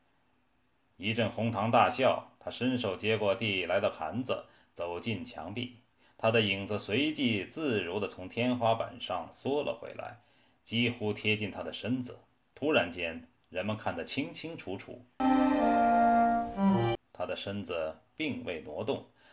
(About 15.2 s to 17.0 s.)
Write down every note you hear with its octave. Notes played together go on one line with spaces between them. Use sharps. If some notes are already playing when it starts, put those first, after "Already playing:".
Already playing: C4 D4 G4 C5 D#5 A5
A#3
G3 G4 D5 G5
A#2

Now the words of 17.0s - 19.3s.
他的身子并未挪动，